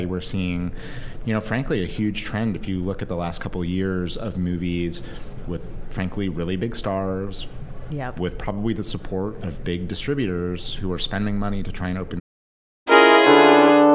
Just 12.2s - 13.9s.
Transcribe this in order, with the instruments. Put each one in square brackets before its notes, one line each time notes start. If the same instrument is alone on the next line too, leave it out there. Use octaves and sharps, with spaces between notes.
[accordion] C#4 E4 F4 [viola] G#4 [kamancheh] A#4 D#5
[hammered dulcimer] D3 D4 B4 [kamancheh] A4